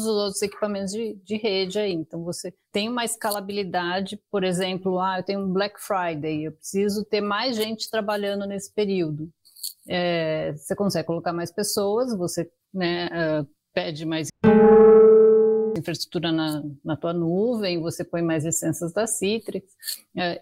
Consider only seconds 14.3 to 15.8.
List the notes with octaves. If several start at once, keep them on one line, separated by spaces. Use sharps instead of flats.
G#3 A3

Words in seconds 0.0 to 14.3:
os outros equipamentos de, de rede aí. Então você tem uma escalabilidade, por exemplo, ah, eu tenho um Black Friday, eu preciso ter mais gente trabalhando nesse período é, você consegue colocar mais pessoas, você né, uh, pede mais